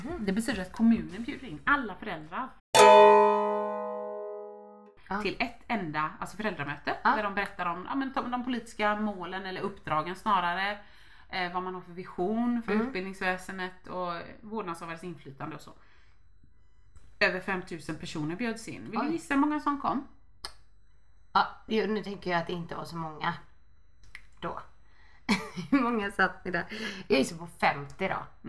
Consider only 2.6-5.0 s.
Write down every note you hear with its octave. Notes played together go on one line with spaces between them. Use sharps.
G#3 B4 A5